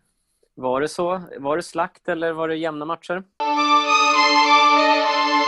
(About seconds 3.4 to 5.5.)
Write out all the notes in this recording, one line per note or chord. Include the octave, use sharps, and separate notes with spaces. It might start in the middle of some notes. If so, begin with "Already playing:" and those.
Already playing: D4 A4
D6
D#6
C6
D6
D#5
C6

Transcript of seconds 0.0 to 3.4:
var det så? Var det slakt eller var det jämna matcher?